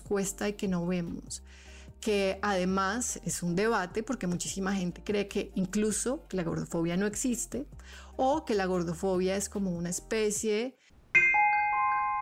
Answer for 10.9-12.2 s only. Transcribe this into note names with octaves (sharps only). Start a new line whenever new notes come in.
G6 C7 D#7
G#5
G6
C6
G6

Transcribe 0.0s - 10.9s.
cuesta y que no vemos que además es un debate porque muchísima gente cree que incluso la gordofobia no existe o que la gordofobia es como una especie